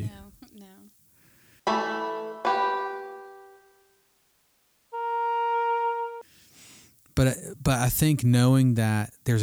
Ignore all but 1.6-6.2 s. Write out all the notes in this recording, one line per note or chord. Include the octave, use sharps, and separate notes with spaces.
E3 A3 B5
G4 B4
A#4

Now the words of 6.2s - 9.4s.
But but I think knowing that there's